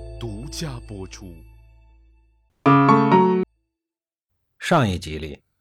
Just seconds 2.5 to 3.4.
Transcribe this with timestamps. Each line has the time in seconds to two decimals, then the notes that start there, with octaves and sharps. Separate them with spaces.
2.66 C#3 D6
2.88 A3 C#6
3.11 F#3 A#5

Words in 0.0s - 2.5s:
独家播出。